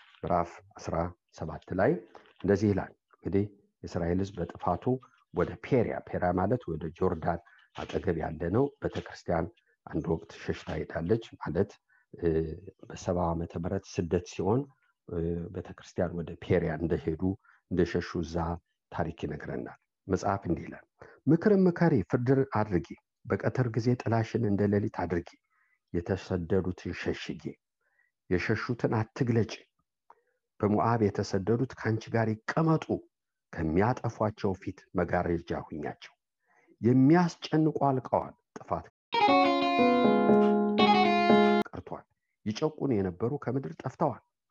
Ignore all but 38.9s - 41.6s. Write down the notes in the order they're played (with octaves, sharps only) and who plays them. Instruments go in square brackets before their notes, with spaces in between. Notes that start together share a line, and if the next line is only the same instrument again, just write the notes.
[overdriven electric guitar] A#4
G#4
[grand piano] C#4 [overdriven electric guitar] F#4
[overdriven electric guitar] F4
F4
[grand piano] B3
G#3
G#3
[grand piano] G#3 [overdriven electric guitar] F#4
[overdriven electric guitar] G#4
F#4
F4
[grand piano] G#3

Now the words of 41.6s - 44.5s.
ቀርቷል። ይጨቁን የነበሩ ከምድር ጠፍተዋል።